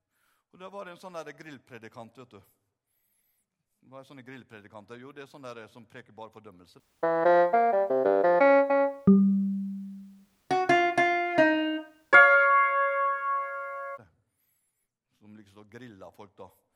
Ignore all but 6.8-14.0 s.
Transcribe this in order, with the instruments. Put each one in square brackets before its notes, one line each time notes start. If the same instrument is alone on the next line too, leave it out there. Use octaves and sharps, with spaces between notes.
[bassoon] E3
F3
A#3
G3
C3
G2
F3
C#4
C#4
[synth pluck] G3
[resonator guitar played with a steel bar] F#4
F4
F4
D#4
[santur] C#5 F5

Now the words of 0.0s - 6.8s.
og Da var det en sånn der grillpredikant. vet du. Hva er sånne grillpredikanter? Jo, det er sånne der som preker bare fordømmelse.